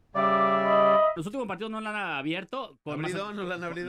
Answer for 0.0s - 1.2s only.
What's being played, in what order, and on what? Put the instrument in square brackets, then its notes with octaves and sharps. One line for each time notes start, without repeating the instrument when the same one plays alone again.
[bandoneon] C#3 G3 D5 [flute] E5 [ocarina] D6
[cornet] D#5 [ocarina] B5